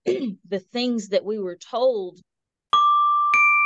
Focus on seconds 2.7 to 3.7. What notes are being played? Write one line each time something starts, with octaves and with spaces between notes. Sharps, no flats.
D6
D7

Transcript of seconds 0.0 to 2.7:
the things that we were told